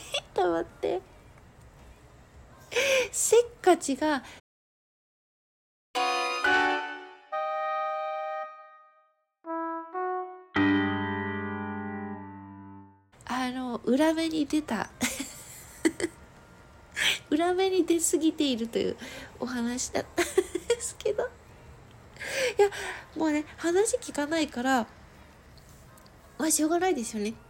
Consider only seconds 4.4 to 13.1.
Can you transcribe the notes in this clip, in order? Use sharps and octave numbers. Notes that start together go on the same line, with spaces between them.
C#4 F4 F#4 B4 D#6
D4 F#4 G4 A4 D5 G#5 F#6
D#5 G5
E4
F#4
G2 G#3 G4 D#5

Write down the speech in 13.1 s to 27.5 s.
あの、裏目に出た。裏目に出すぎているというお話だったんですけど。いや、もうね、話聞かないから、まあ、しょうがないですよね。